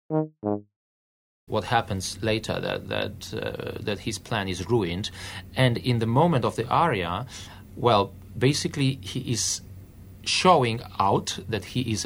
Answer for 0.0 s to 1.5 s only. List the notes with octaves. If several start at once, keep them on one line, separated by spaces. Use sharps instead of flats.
D#3
G#2